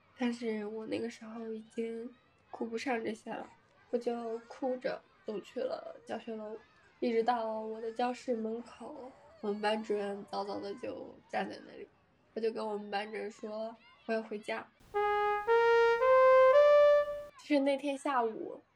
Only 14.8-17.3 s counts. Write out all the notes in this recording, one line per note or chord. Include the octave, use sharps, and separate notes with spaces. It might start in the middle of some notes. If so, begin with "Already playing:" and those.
G#4
A#4
C5
D5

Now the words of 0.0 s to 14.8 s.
但是我那个时候已经顾不上这些了，我就哭着走去了教学楼，一直到我的教室门口，我们班主任早早的就站在那里，我就跟我们班主任说我要回家。